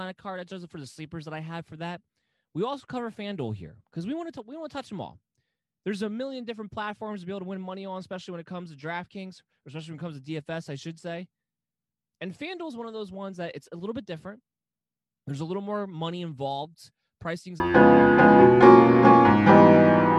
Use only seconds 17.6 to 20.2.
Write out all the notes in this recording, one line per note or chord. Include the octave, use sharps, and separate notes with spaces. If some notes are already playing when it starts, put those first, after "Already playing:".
Already playing: F2
C#3 F3 G#3 B3
F2
C#3 F3 G#3 B3
B2
F#3 A#3 C#4 F4
B2
F#3 A#3 C#4 F4
G#2
E3 G3 B3 D#4